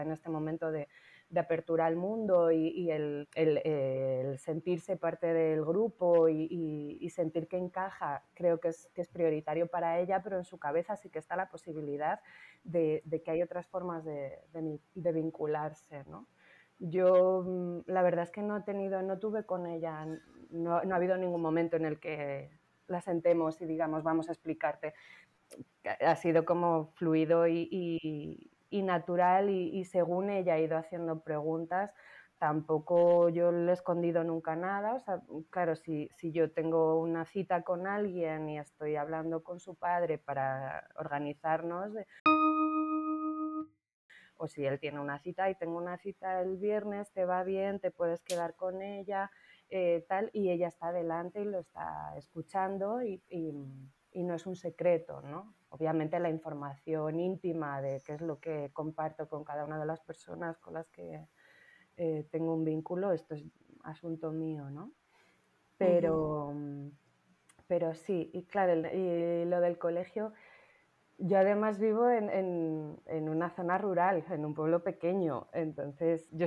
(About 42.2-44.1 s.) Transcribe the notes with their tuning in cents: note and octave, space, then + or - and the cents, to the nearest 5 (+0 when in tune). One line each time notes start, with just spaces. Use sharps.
D#4 +0 D#6 +0